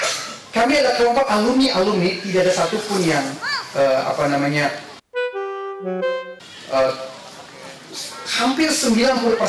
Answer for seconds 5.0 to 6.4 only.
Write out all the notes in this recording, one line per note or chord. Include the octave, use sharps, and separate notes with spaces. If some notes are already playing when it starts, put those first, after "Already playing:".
B4
G4
F#3
C5